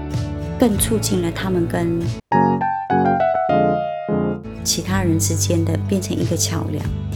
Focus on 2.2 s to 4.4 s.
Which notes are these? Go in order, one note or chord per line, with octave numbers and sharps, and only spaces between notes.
F#2 C#3 F#3 A#3 G#5 A#5
G5 A5
F#2 C#3 F#3 A#3 F#5 G#5
F5 G5
E5 F#5
E5 F#5
F2 D3 F3 G#3 D#5 F5
F2 D3 F3 G#3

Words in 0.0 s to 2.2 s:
更促进了他们跟